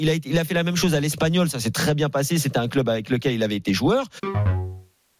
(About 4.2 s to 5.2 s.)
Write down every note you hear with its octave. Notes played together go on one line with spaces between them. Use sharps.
G3
G#2
F#2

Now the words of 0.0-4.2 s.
Il a, été- il a fait la même chose à l'Espagnol, ça s'est très bien passé. C'était un club avec lequel il avait été joueur.